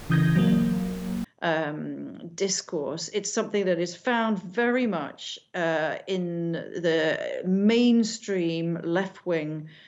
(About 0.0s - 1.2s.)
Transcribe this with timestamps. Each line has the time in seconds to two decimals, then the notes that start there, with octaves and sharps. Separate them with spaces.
0.10 C#3 E3 D#6 G6 G#6 A#6
0.36 F#3 A#3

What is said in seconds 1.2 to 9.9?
um, discourse. It's something that is found very much uh, in the mainstream left wing